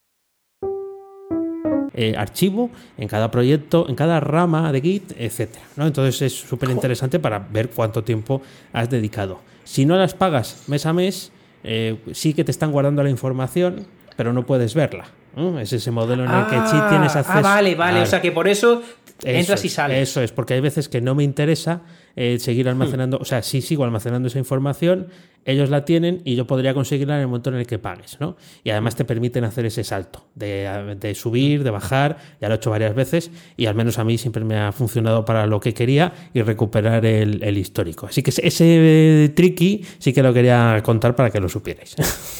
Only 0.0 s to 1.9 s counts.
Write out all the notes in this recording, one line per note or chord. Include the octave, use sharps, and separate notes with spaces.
G4
E4
D#4
C#4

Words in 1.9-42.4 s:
archivo, en cada proyecto, en cada rama de Git, etc. ¿no? Entonces es súper interesante para ver cuánto tiempo has dedicado. Si no las pagas mes a mes, eh, sí que te están guardando la información, pero no puedes verla. Es ese modelo en el que sí ah, tienes ah, acceso. Ah, vale, vale. O sea que por eso entras y sales. Eso es, porque hay veces que no me interesa eh, seguir almacenando. O sea, sí sigo almacenando esa información, ellos la tienen y yo podría conseguirla en el momento en el que pagues, ¿no? Y además te permiten hacer ese salto de, subir, de bajar, ya lo he hecho varias veces y al menos a mí siempre me ha funcionado para lo que quería y recuperar el histórico. Así que ese tricky sí que lo quería contar para que lo supierais.